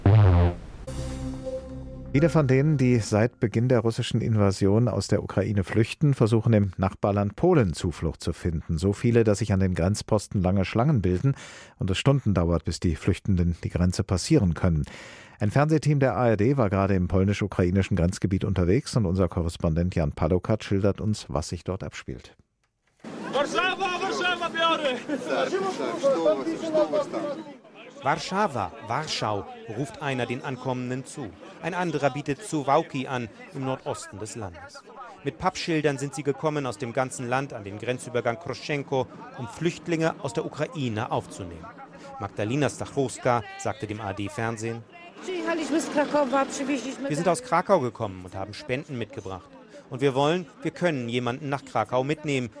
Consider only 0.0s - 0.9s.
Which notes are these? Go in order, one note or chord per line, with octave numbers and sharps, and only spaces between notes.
G2
A2
G#2
F#2
F2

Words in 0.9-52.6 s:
Viele von denen, die seit Beginn der russischen Invasion aus der Ukraine flüchten, versuchen im Nachbarland Polen Zuflucht zu finden. So viele, dass sich an den Grenzposten lange Schlangen bilden und es Stunden dauert, bis die Flüchtenden die Grenze passieren können. Ein Fernsehteam der ARD war gerade im polnisch-ukrainischen Grenzgebiet unterwegs und unser Korrespondent Jan Palokat schildert uns, was sich dort abspielt. Warszawa, Warszawa, Warszawa, Warschau, ruft einer den Ankommenden zu. Ein anderer bietet Suwałki an, im Nordosten des Landes. Mit Pappschildern sind sie gekommen aus dem ganzen Land an den Grenzübergang Kroschenko, um Flüchtlinge aus der Ukraine aufzunehmen. Magdalena Stachowska sagte dem AD-Fernsehen, wir sind aus Krakau gekommen und haben Spenden mitgebracht. Und wir wollen, wir können jemanden nach Krakau mitnehmen.